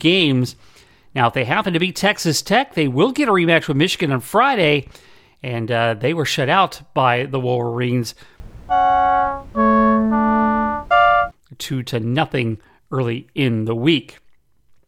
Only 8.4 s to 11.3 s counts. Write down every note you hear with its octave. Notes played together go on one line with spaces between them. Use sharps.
C#4 F#5
A3 C#5
D4
D5 F5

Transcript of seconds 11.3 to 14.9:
two to nothing early in the week.